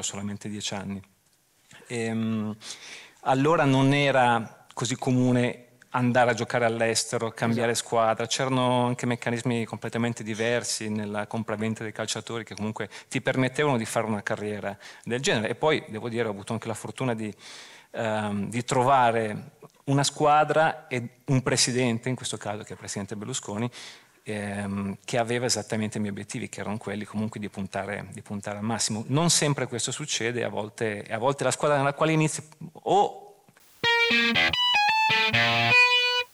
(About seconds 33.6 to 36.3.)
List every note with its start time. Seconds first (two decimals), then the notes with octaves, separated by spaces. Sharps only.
33.84 A#4
34.11 A#3
34.35 E2
34.54 B5
34.75 G#5
34.90 A5
35.11 A3
35.33 A#2
35.70 B4